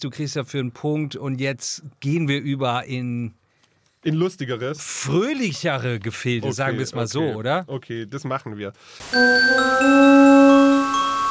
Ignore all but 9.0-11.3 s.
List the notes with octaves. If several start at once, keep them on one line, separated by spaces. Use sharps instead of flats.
B3 G6
G6
C4
E6
C#4 E7
E6
E7
C#6
E6
C#6